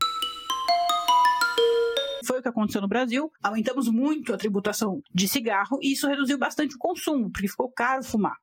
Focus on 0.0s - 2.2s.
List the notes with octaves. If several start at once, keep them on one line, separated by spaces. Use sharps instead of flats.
E6
F#7
C6
F5
D#6
B5
A6
F6
A#4
C#5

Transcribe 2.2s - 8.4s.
foi o que aconteceu no Brasil. Aumentamos muito a tributação de cigarro e isso reduziu bastante o consumo, porque ficou caro fumar.